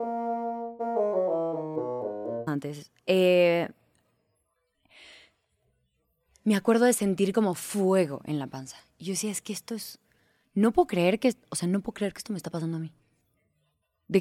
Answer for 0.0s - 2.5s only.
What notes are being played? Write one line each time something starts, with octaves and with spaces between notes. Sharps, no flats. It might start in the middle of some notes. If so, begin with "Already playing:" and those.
Already playing: A#3
A#3
G#3
F#3
E3
D#3
B2
G#2
A#2